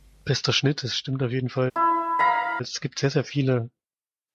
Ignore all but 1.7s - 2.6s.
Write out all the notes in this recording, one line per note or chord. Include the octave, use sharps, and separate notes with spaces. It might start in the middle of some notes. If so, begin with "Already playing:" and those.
E4
F5 A#5 B5